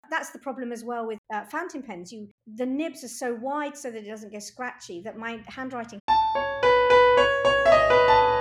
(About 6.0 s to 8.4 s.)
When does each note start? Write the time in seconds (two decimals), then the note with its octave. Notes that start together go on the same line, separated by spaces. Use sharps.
6.08 A5
6.35 C#5
6.63 B4
6.90 B4
7.17 C#5
7.45 C#5
7.66 E5
7.72 D#5
7.90 B4
8.08 A5